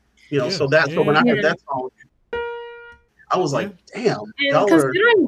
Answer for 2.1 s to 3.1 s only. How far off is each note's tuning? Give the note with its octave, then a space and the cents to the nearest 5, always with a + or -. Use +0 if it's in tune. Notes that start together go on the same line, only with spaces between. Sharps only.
A#4 +20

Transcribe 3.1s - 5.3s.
I was like, damn. And considering are...